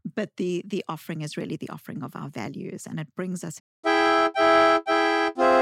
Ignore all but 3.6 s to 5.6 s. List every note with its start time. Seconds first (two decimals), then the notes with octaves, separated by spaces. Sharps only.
3.85 E4 G#4 E5 G5
4.35 E4 G#4 E5 G5
4.87 E4 G#4 E5 G5
5.37 C4 F4 G#4 C5 E5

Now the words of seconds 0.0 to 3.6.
but the the offering is really the offering of our values, and it brings us